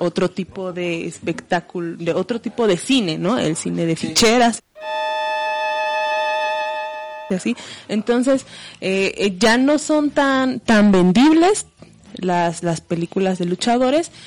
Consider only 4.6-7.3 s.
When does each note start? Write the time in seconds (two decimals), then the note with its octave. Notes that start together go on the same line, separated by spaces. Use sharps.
4.80 D#5 A5